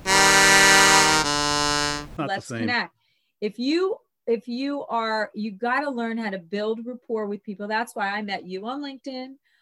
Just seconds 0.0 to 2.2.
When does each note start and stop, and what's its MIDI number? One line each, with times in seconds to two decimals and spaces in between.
0.08 1.21 51
0.08 1.21 55
0.08 1.21 59
1.23 2.01 50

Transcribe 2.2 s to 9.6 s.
Let's connect. If you if you are you got to learn how to build rapport with people that's why i met you on linkedin